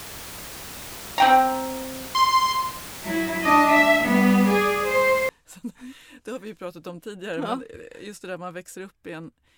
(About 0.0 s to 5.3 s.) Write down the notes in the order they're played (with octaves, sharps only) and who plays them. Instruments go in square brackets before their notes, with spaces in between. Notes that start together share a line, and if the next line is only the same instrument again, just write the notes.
[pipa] C4 G5 A#5
[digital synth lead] C6
[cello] F#3 E4
D4 D#5
E5
G3 B3
G#4 D5
C5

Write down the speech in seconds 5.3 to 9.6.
sen, det har vi ju pratat om tidigare, Ja. men just det där man växer upp i en,